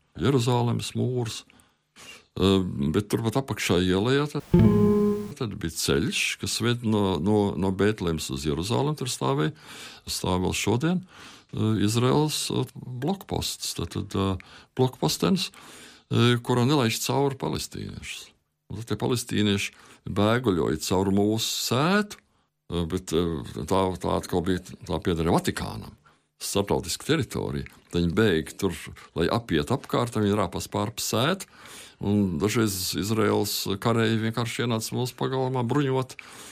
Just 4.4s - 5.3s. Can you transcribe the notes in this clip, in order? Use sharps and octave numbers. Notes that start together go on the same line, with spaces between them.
F3
A2
G#3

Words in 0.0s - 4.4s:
Jeruzalemes mūrus. Uh, bet turpat apakšā ielā